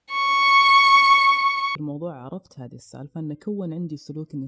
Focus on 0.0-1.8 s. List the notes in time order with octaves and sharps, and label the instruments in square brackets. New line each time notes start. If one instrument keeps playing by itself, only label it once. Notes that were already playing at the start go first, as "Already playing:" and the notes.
[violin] C#6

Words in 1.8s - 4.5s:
الموضوع عرفت هذه السالفة أن كون عندي سلوك أني